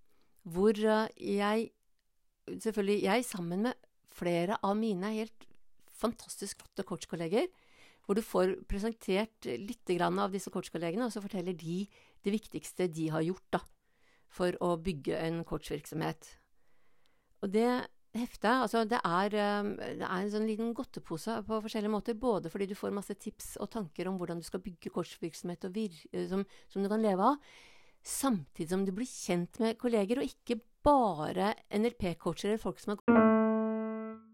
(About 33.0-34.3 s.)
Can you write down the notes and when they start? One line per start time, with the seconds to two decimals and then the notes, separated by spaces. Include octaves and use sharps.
33.08 A#3
33.15 A3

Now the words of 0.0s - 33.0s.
hvor uh, jeg Selvfølgelig jeg sammen med flere av mine helt fantastisk flotte coachkolleger, hvor du får presentert litt av disse coachkollegene, og så forteller de det viktigste de har gjort da, for å bygge en coachvirksomhet. Og det heftet, altså det er, um, det er en sånn liten godtepose på forskjellige måter, både fordi du får masse tips og tanker om hvordan du skal bygge coachvirksomhet vir, som, som du kan leve av, samtidig som du blir kjent med kolleger, og ikke bare NLP-coacher eller folk som har